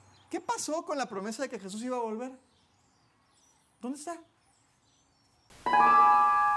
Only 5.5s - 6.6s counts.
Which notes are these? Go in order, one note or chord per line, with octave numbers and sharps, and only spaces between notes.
B5
G#5
D6
E6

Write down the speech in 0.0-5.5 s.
¿qué pasó con la promesa de que Jesús iba a volver? ¿Dónde está?